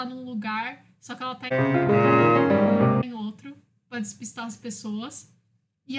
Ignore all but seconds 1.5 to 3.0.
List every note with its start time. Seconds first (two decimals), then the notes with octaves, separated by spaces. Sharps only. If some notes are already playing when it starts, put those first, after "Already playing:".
Already playing: C3 C4
1.58 C#3
1.74 F4
1.89 A#2 G#3
2.04 C#4
2.20 D#3
2.35 C#4
2.50 G#2 G3
2.66 A#3
2.81 C3